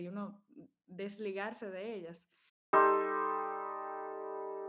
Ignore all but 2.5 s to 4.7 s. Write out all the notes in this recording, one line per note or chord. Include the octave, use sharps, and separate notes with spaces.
G3 D#4 A4 C6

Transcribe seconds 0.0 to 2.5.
y uno desligarse de ellas.